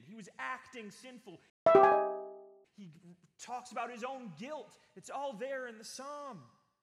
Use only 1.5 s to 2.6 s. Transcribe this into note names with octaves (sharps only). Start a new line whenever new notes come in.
E5
G4
G#5
D#5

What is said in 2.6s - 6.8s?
He talks about his own guilt. It's all there in the psalm.